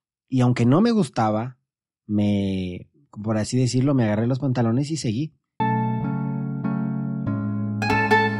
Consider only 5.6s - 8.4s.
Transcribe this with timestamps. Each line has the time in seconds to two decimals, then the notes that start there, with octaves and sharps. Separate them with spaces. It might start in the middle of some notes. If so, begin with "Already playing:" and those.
Already playing: B2 F#3 A3 C#4 A4 A5
6.00 C#3 F#3 A3 C#4
6.63 C#3 F#3 A3 C#4
7.26 A2 G#3 C#4
7.82 G#5
7.89 A2 G#3 C#4 A4 A5
8.11 A4 A5